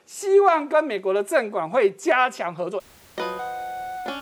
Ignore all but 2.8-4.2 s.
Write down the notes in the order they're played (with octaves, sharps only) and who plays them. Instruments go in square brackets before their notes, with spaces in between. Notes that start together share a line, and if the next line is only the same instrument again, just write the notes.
[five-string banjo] F3 B4 D#5 [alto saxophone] F#3
[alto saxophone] F#5
[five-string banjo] C#4 D4